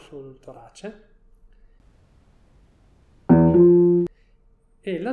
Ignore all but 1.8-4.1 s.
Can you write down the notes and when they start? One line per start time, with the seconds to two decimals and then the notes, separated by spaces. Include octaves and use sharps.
3.29 E2
3.54 F3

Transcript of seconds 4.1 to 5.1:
E la